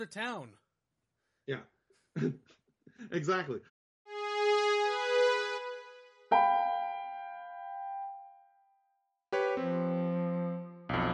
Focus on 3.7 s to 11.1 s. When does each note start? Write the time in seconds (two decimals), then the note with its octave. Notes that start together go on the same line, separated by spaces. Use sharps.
4.05 G#4
4.81 B4
6.31 F5 G5 B5
9.32 G4 B4 C#5
9.57 F3 C4
10.89 B1 F2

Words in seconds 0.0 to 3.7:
to town. Yeah. exactly.